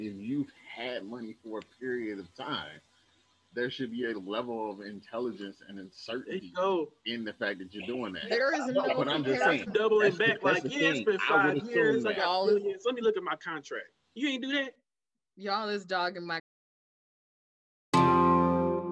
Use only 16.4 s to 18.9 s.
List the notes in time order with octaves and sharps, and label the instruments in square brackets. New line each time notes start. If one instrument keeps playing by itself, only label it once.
[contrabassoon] F2 [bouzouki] F3 G3